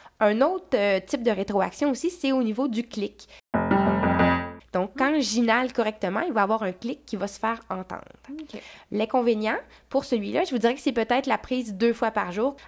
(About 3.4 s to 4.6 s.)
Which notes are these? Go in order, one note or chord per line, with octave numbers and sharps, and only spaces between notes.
F1
G3
F1
F2
F2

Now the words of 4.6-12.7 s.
Donc, quand j'inhale correctement, il va y avoir un clic qui va se faire entendre. L'inconvénient, pour celui-là, je vous dirais que c'est peut-être la prise deux fois par jour.